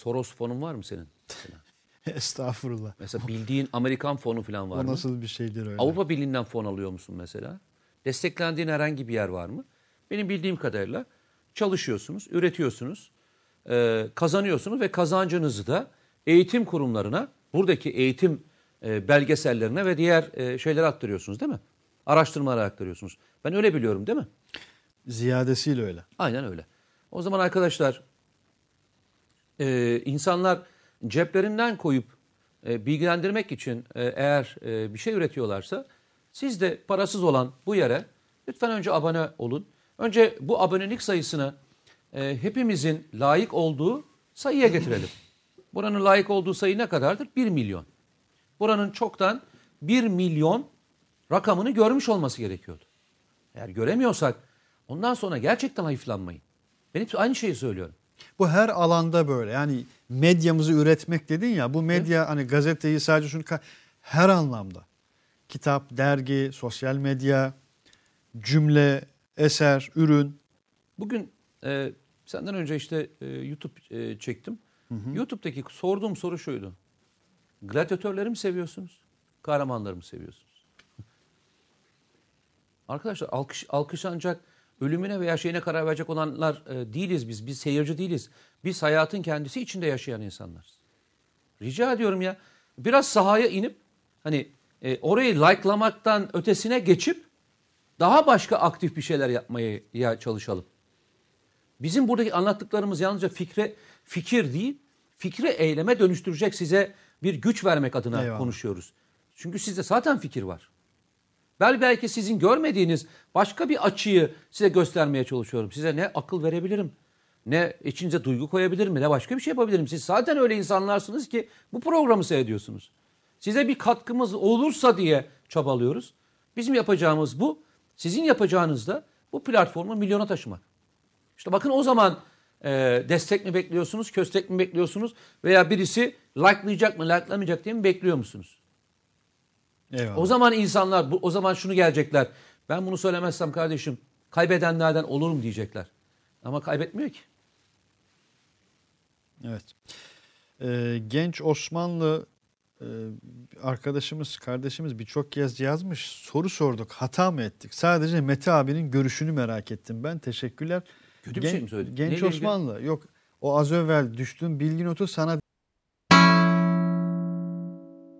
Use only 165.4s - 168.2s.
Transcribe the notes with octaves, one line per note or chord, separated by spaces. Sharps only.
F3 C#4 E4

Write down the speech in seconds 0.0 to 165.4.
Soros fonun var mı senin? Mesela, Estağfurullah. mesela bildiğin Amerikan fonu falan var O mı? nasıl bir şeydir öyle? Avrupa Birliği'nden fon alıyor musun mesela? Desteklendiğin herhangi bir yer var mı? Benim bildiğim kadarıyla çalışıyorsunuz, üretiyorsunuz, e, kazanıyorsunuz ve kazancınızı da eğitim kurumlarına, buradaki eğitim e, belgesellerine ve diğer e, şeylere aktarıyorsunuz değil mi? Araştırmalara aktarıyorsunuz. Ben öyle biliyorum değil mi? Ziyadesiyle öyle. Aynen öyle. O zaman arkadaşlar e, insanlar ceplerinden koyup e, bilgilendirmek için e, eğer e, bir şey üretiyorlarsa siz de parasız olan bu yere lütfen önce abone olun. Önce bu abonelik sayısını e, hepimizin layık olduğu sayıya getirelim. Buranın layık olduğu sayı ne kadardır? 1 milyon. Buranın çoktan 1 milyon rakamını görmüş olması gerekiyordu. Eğer göremiyorsak ondan sonra gerçekten hayıflanmayın. Ben hep aynı şeyi söylüyorum. Bu her alanda böyle. Yani medyamızı üretmek dedin ya. Bu medya hani gazeteyi sadece şunu her anlamda. Kitap, dergi, sosyal medya, cümle, eser, ürün. Bugün e, senden önce işte e, YouTube e, çektim. YouTube'daki sorduğum soru şuydu. Gladyatörleri mi seviyorsunuz? Kahramanları mı seviyorsunuz? Arkadaşlar alkış, alkışlanacak ölümüne veya şeyine karar verecek olanlar e, değiliz biz. Biz seyirci değiliz. Biz hayatın kendisi içinde yaşayan insanlarız. Rica ediyorum ya biraz sahaya inip hani e, orayı likelamaktan ötesine geçip daha başka aktif bir şeyler yapmaya ya çalışalım. Bizim buradaki anlattıklarımız yalnızca fikre fikir değil, fikri eyleme dönüştürecek size bir güç vermek adına Eyvallah. konuşuyoruz. Çünkü sizde zaten fikir var. Belki belki sizin görmediğiniz başka bir açıyı size göstermeye çalışıyorum. Size ne akıl verebilirim, ne içinize duygu koyabilirim, ne başka bir şey yapabilirim. Siz zaten öyle insanlarsınız ki bu programı seyrediyorsunuz. Size bir katkımız olursa diye çabalıyoruz. Bizim yapacağımız bu. Sizin yapacağınız da bu platformu milyona taşımak. İşte bakın o zaman e, destek mi bekliyorsunuz, köstek mi bekliyorsunuz veya birisi likelayacak mı, likelamayacak diye mi bekliyor musunuz? Eyvallah. O zaman insanlar bu, o zaman şunu gelecekler. Ben bunu söylemezsem kardeşim kaybedenlerden olurum diyecekler. Ama kaybetmiyor ki. Evet. Ee, genç Osmanlı e, arkadaşımız, kardeşimiz birçok kez yazmış. Soru sorduk. Hata mı ettik? Sadece Mete abinin görüşünü merak ettim ben. Teşekkürler. Kötü bir şey mi söyledik? Genç Neyle ilgili? Osmanlı. Yok o az evvel düştüğüm bilgi notu sana